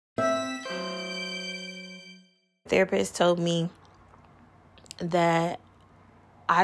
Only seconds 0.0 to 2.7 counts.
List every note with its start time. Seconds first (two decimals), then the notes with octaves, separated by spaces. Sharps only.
0.18 C4 E5 B6 E7
0.65 F#3 C5 G6 D7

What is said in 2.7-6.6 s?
therapist told me that I